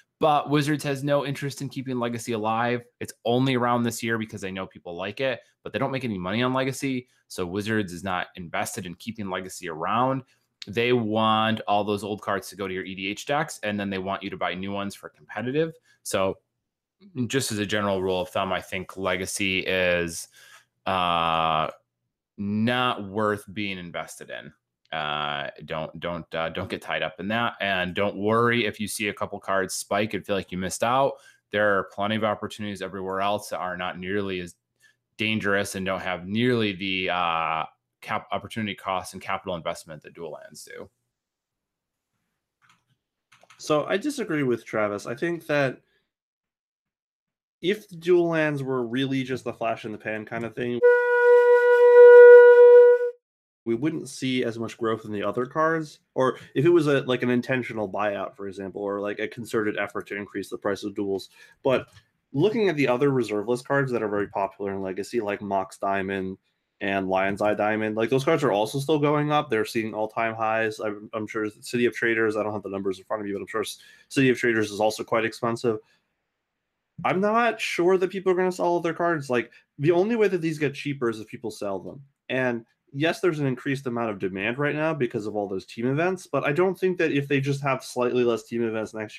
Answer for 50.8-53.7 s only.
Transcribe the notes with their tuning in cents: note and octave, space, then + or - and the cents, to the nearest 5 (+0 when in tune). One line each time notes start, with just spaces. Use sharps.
B4 -30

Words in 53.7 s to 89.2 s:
we wouldn't see as much growth in the other cards. Or if it was a like an intentional buyout, for example, or like a concerted effort to increase the price of duels. But looking at the other reserve list cards that are very popular in Legacy, like Mox Diamond and Lion's Eye Diamond, like those cards are also still going up. They're seeing all time highs. I'm, I'm sure City of Traitors. I don't have the numbers in front of me, but I'm sure City of Traitors is also quite expensive. I'm not sure that people are going to sell their cards. Like the only way that these get cheaper is if people sell them. And yes, there's an increased amount of demand right now because of all those team events, but I don't think that if they just have slightly less team events next